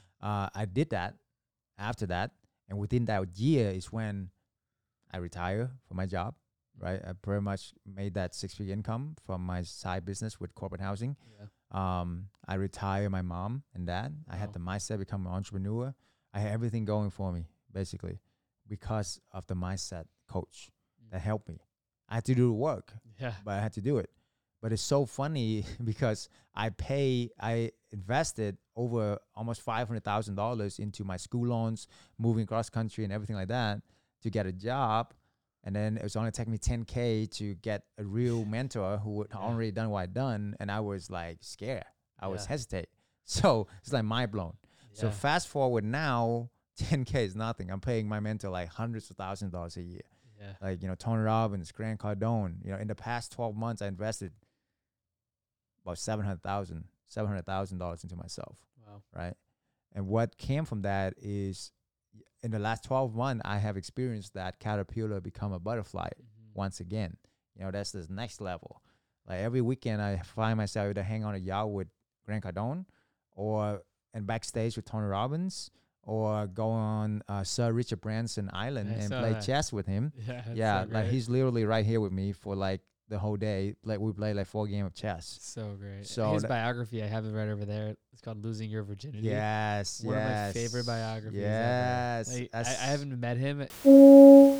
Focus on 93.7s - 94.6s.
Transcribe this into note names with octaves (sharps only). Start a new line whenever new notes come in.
C#4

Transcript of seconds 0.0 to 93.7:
uh, I did that. After that, and within that year is when I retire from my job. Right, I pretty much made that six figure income from my side business with corporate housing. Yeah. Um, I retired my mom and dad. I had the mindset become an entrepreneur. I had everything going for me basically because of the mindset coach that helped me. I had to do the work, Yeah. but I had to do it. But it's so funny because I pay, I invested over almost five hundred thousand dollars into my school loans, moving cross country and everything like that to get a job. And then it was only taking me ten k to get a real mentor who had Yeah. already done what I'd done, and I was like scared. I was Yeah. hesitate. So it's like mind blown. So fast forward now, 10k is nothing. I'm paying my mentor like hundreds of thousands of dollars a year yeah. like you know Tony Robbins, Grant Cardone. You know, in the past twelve months, I invested about seven hundred thousand, seven hundred thousand dollars into myself, Wow. right? And what came from that is, in the last twelve months, I have experienced that caterpillar become a butterfly Mhm. once again. You know, that's the next level. Like every weekend, I find myself either hang on a yacht with Grant Cardone, or and backstage with Tony Robbins, or go on uh, Sir Richard Branson Island I and play that. chess with him Yeah. yeah, so like he's literally right here with me for like the whole day. Like we play like four game of chess. so great. So his that- biography, I have it right over there. It's called "Losing Your Virginity." Yes, One of my favorite biographies. Yes. Like, I, I haven't met him.